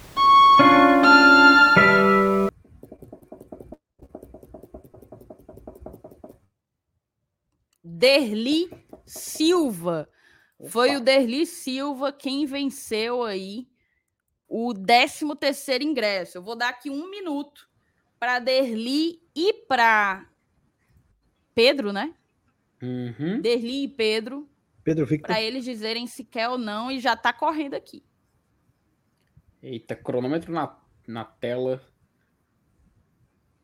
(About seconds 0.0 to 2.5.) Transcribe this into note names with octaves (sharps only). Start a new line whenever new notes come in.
C#6
C#4 D4 F4
A5 F6
G3 B4 E5